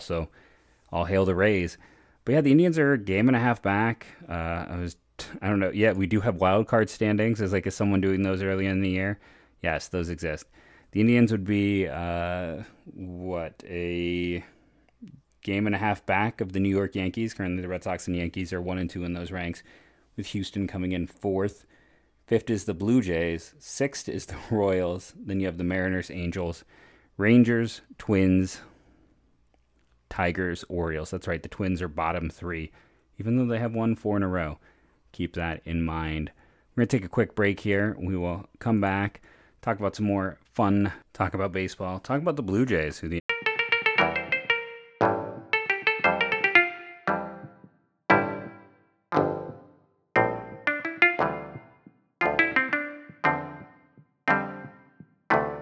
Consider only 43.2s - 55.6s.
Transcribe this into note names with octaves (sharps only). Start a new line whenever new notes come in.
A#4
A4
A#4
A#4
A4
E2 E3 G3 A#4
C5
C5
A#4
A1 G2 E3 G3
A4
G4
A4
F2 E3 G3 C5
A#4
A4
G4
F4
F2 E3 G3
A1 G2 D3 G3 E4
G1 F2 D3 F3
A#1 A2 G3 C4
D4
E4
F4
D2 C3 E3 G3
D2 D3 F3 F4
E4
C4
D4
E2 D3 F3 C4
F2 D3 G3 C4
D2 C3 E3 A3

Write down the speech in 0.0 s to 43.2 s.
So, all hail the Rays. But yeah, the Indians are a game and a half back. Uh, I was, I don't know. Yeah, we do have wild card standings. As like, is someone doing those early in the year? Yes, those exist. The Indians would be uh, what a game and a half back of the New York Yankees. Currently, the Red Sox and Yankees are one and two in those ranks, with Houston coming in fourth. Fifth is the Blue Jays. Sixth is the Royals. Then you have the Mariners, Angels, Rangers, Twins, Tigers, Orioles. That's right, the Twins are bottom three, even though they have won four in a row. Keep that in mind. We're going to take a quick break here. We will come back, talk about some more fun, talk about baseball, talk about the Blue Jays, who the